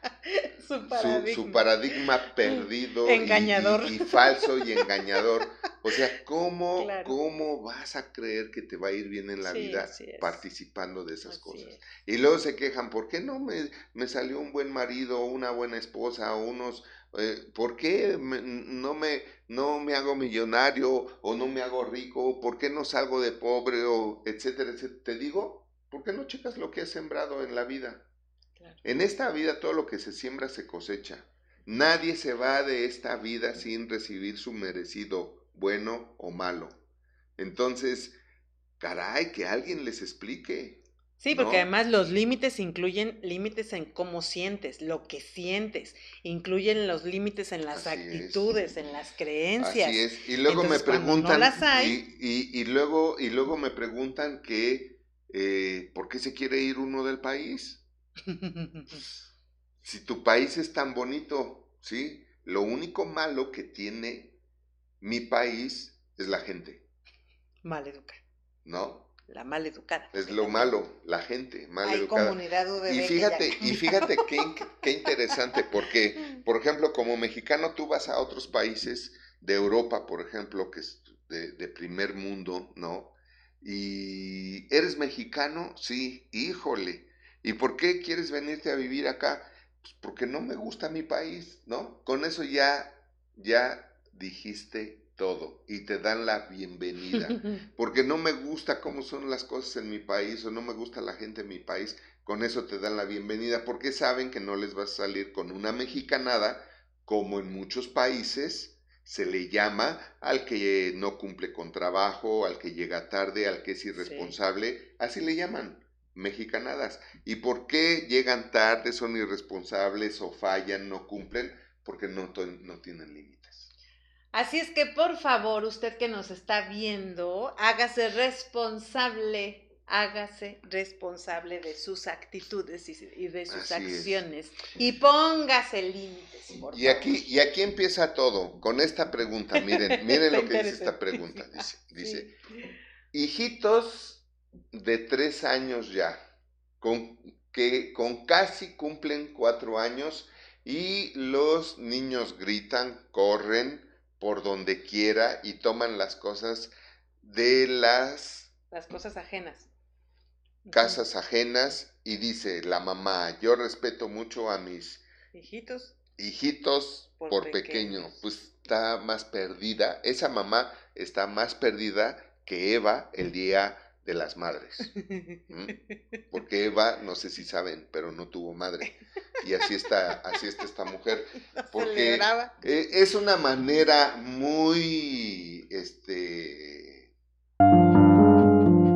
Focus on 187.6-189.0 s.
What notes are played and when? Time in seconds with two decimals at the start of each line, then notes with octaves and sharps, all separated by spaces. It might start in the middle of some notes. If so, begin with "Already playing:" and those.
Already playing: G2 F5
187.72 F3
187.95 G2
188.18 G#3
188.42 G2
188.66 F3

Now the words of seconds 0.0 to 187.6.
su, paradigma. Su, paradigma perdido engañador. Y, falso y engañador. O sea, ¿cómo, ¿cómo vas a creer que te va a ir bien en la vida participando de esas cosas? Y luego se quejan, ¿por qué no me, me salió un buen marido, una buena esposa, unos ¿Por qué no, me, no me hago millonario o no me hago rico? ¿Por qué no salgo de pobre o etcétera, etcétera? Te digo, ¿por qué no checas lo que has sembrado en la vida? En esta vida todo lo que se siembra se cosecha. Nadie se va de esta vida sin recibir su merecido, bueno o malo. Entonces, caray, que alguien les explique. Sí, porque además los límites incluyen límites en cómo sientes, lo que sientes, incluyen los límites en las actitudes, en las creencias. Así es. Y luego me preguntan, y, luego y luego me preguntan que eh, ¿por qué se quiere ir uno del país? si tu país es tan bonito, sí, lo único malo que tiene mi país es la gente. Mal educada. ¿No? La mal educada. Es lo malo, la gente mal Hay educada. Comunidad y fíjate, y fíjate qué, qué interesante, porque, por ejemplo, como mexicano tú vas a otros países de Europa, por ejemplo, que es de, de primer mundo, ¿no? Y eres mexicano, sí, híjole. ¿Y por qué quieres venirte a vivir acá? Pues porque no me gusta mi país, ¿no? Con eso ya, ya dijiste todo y te dan la bienvenida. Porque no me gusta cómo son las cosas en mi país o no me gusta la gente en mi país, con eso te dan la bienvenida porque saben que no les vas a salir con una mexicanada como en muchos países se le llama al que no cumple con trabajo, al que llega tarde, al que es irresponsable, así le llaman mexicanadas. ¿Y por qué llegan tarde, son irresponsables o fallan, no cumplen? Porque no, no tienen límite. Así es que por favor, usted que nos está viendo, hágase responsable, hágase responsable de sus actitudes y, de sus acciones y póngase límites. y aquí y aquí empieza todo con esta pregunta. Miren, miren lo que dice esta pregunta. Dice, dice hijitos de tres años ya, con que con casi cumplen cuatro años y los niños gritan, corren por donde quiera y toman las cosas de las... Las cosas ajenas. Casas ajenas y dice la mamá, yo respeto mucho a mis hijitos. Hijitos por, pequeño. Pues está más perdida. Esa mamá está más perdida que Eva el día de las madres. Porque Eva, no sé si saben, pero no tuvo madre. Y así está, así está esta mujer. Porque e, es una manera muy, este...